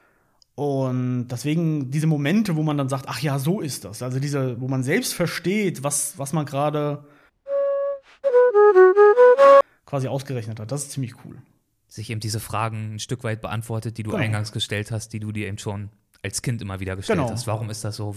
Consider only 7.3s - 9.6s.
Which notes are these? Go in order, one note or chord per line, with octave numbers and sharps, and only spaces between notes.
C#5
C#5
B4
G#4
F#4
G#4
B4
C#5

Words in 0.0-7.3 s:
Und deswegen diese Momente, wo man dann sagt, ach ja, so ist das. Also diese, wo man selbst versteht, was, was man gerade